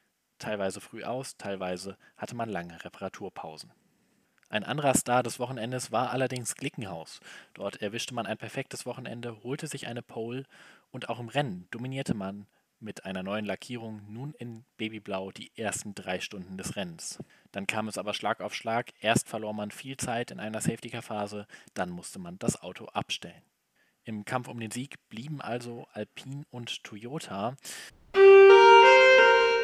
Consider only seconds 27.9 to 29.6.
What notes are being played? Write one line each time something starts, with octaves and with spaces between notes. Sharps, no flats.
G4
A#4
C5
A#4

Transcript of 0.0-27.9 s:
teilweise früh aus, teilweise hatte man lange Reparaturpausen. Ein anderer Star des Wochenendes war allerdings Glickenhaus. Dort erwischte man ein perfektes Wochenende, holte sich eine Pole und auch im Rennen dominierte man mit einer neuen Lackierung nun in Babyblau die ersten drei Stunden des Rennens. Dann kam es aber Schlag auf Schlag. Erst verlor man viel Zeit in einer Safety-Car-Phase, dann musste man das Auto abstellen. Im Kampf um den Sieg blieben also Alpine und Toyota.